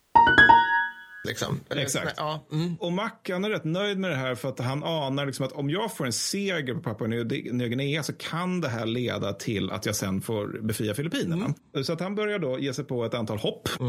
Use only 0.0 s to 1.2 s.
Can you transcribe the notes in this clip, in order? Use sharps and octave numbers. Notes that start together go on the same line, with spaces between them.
A#5
F#6
G#6
A#5